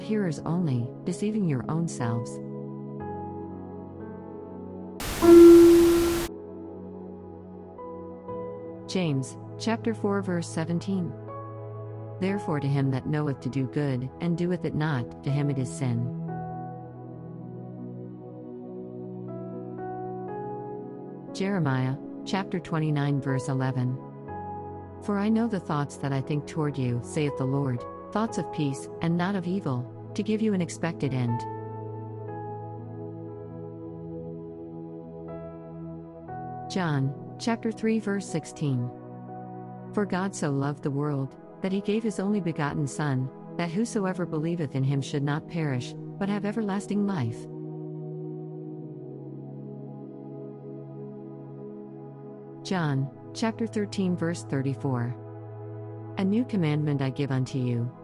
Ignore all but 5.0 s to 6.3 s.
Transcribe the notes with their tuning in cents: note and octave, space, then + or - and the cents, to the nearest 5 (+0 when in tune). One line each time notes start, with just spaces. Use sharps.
F4 -45